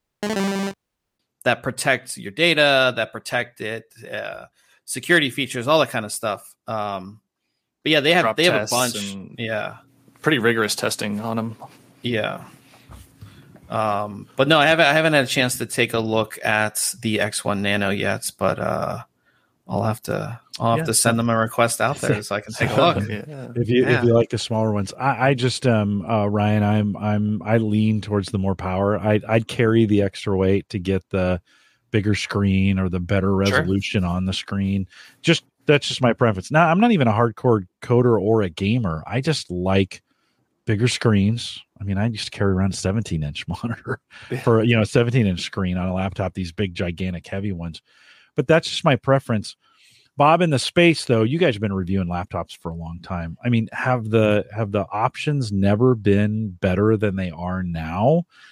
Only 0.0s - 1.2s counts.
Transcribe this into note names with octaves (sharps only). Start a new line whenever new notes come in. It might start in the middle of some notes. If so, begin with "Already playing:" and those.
G#3
A3
G3